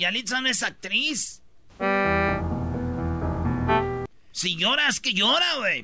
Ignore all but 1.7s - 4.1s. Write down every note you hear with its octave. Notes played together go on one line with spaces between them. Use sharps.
G3 B3
E2
F1
B2
B3
E2
F1
B2
A3 G4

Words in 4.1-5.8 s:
Si lloras, que llora, güey.